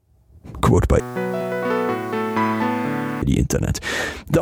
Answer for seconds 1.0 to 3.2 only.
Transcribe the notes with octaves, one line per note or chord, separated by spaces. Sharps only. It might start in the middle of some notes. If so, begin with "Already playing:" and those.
Already playing: B2
F#3 B4
E5
F#3
B4
B3 F#4
A4
A2 F#4
A3 A4
A2 B5
B3 A5
D3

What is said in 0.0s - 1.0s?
Quote by